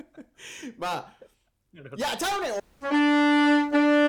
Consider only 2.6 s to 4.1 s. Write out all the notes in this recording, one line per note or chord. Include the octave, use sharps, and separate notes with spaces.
C#4
D4
D4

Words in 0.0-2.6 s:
まあ、いや、ちゃうねん。